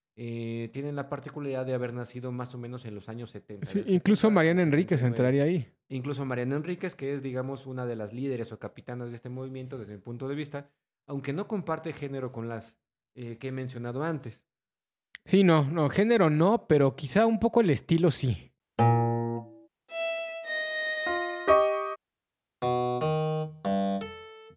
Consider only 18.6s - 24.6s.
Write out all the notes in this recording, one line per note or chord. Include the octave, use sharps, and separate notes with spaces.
A#2
E5
D#5 A#6
F4
G4 D#5 C#6
B2
D#3
G2
A4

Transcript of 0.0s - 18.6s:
eh, tienen la particularidad de haber nacido más o menos en los años 70. Sí, incluso 70, Mariana Enríquez 79. entraría ahí. Incluso Mariana Enríquez, que es, digamos, una de las líderes o capitanas de este movimiento desde mi punto de vista, aunque no comparte género con las eh, que he mencionado antes. Sí, no, no, género no, pero quizá un poco el estilo sí.